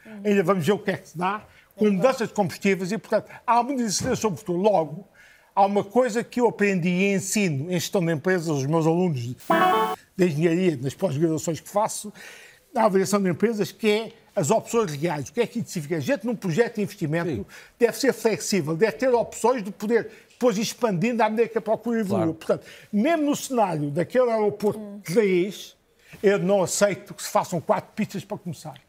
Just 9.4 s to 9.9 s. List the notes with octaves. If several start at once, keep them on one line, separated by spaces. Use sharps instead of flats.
F#3 A3 E4
F#4
A4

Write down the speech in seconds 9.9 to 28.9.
de engenharia, nas pós-graduações que faço, na avaliação de empresas, que é as opções reais. O que é que significa? A gente, num projeto de investimento, Sim. deve ser flexível, deve ter opções de poder depois expandindo à medida que a procura evolui. Claro. Portanto, mesmo no cenário daquele aeroporto hum. de raiz, eu não aceito que se façam quatro pistas para começar.